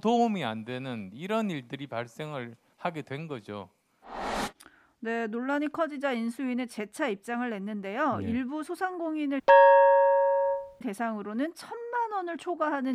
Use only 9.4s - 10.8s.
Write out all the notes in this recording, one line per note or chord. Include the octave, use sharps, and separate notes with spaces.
C#5 A#5 G#6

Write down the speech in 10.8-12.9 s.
대상으로는 천만 원을 초과하는